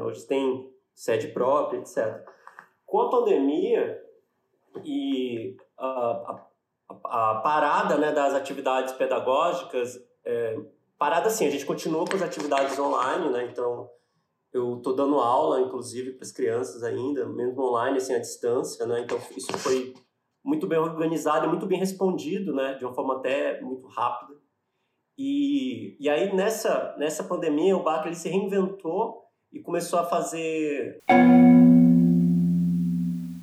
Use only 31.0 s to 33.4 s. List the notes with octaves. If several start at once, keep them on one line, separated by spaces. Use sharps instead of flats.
F2 E3 B3 F4 C#5 F#5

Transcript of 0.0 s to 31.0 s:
Hoje tem sede própria, etc. Com a pandemia e a, a, a parada né, das atividades pedagógicas, é, parada assim, a gente continua com as atividades online, né? Então, eu estou dando aula, inclusive, para as crianças ainda, mesmo online, assim, à distância, né? Então, isso foi muito bem organizado e muito bem respondido, né? De uma forma até muito rápida. E, e aí, nessa, nessa pandemia, o Bach ele se reinventou e começou a fazer,